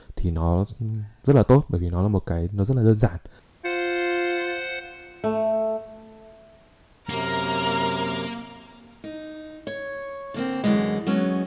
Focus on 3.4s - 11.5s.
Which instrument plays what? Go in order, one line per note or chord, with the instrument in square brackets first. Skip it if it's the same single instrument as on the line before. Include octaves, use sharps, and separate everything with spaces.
[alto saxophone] F4 [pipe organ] C5 F#5
[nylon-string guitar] A3
[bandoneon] F#2 C3 [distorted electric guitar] A#3 [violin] A#5 F6
[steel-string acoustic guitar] D#4
C#5
D3 A#3 C4
F#2 D3 E3 G#3
F#3 G#3 B3 C#4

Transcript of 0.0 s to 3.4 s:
thì nó rất là tốt bởi vì nó là một cái nó rất là đơn giản.